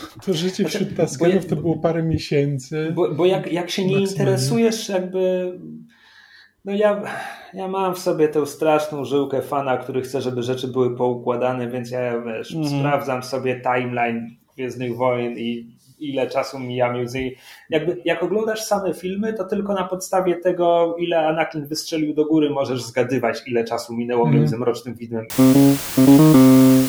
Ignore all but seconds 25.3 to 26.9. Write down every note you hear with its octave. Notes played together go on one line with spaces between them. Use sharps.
C3
C#3
C3
C#3
D#3
C3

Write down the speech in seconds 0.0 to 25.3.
to życie Znaczy, wśród ja- Taskenów to było parę miesięcy. Bo, bo jak, jak się nie interesujesz, jakby. No ja, ja mam w sobie tę straszną żyłkę fana, który chce, żeby rzeczy były poukładane, więc ja wiesz, Mhm. sprawdzam sobie timeline Gwiezdnych Wojen i ile czasu mija między. Jakby, jak oglądasz same filmy, to tylko na podstawie tego, ile Anakin wystrzelił do góry, możesz zgadywać, ile czasu minęło Mhm. między Mrocznym Widmem